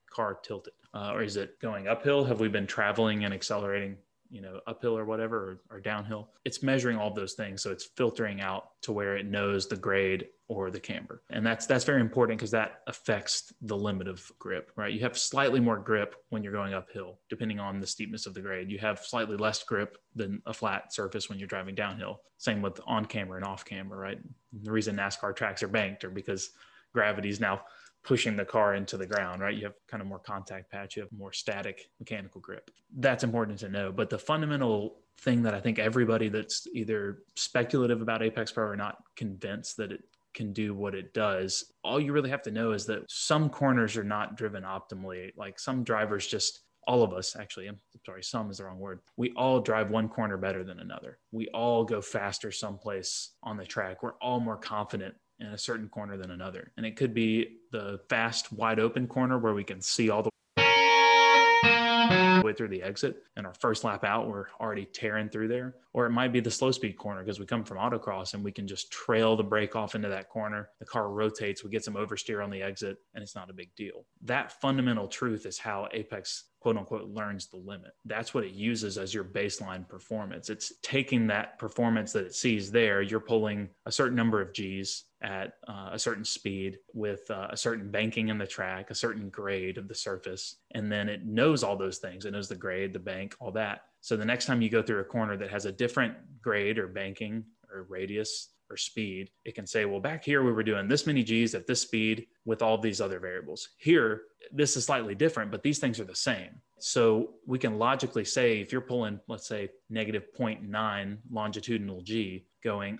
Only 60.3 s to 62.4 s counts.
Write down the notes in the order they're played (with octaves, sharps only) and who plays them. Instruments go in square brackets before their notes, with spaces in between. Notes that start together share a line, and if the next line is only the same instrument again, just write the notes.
[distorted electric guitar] C#4 [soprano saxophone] A#4
[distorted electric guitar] A#3
F#3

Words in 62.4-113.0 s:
way through the exit. And our first lap out, we're already tearing through there. Or it might be the slow speed corner because we come from autocross and we can just trail the brake off into that corner. The car rotates, we get some oversteer on the exit, and it's not a big deal. That fundamental truth is how Apex quote unquote learns the limit. That's what it uses as your baseline performance. It's taking that performance that it sees there, you're pulling a certain number of G's at uh, a certain speed with uh, a certain banking in the track, a certain grade of the surface. And then it knows all those things. It knows the grade, the bank, all that. So the next time you go through a corner that has a different grade or banking or radius or speed, it can say, well, back here we were doing this many G's at this speed with all these other variables. Here, this is slightly different, but these things are the same. So we can logically say if you're pulling, let's say, negative 0.9 longitudinal G going